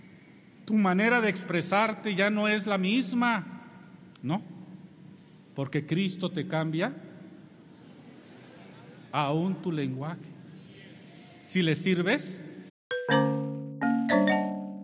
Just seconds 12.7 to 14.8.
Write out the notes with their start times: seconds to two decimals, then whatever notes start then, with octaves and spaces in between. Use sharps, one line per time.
12.91 B4
13.09 D3 A3 C#4 C5 A#5 D6
13.82 A#3 C#4
14.09 G3 D4 C5 D5 E5
14.27 D#5 F#5 A5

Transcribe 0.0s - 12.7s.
Tu manera de expresarte ya no es la misma. ¿No? Porque Cristo te cambia aún tu lenguaje. Si le sirves,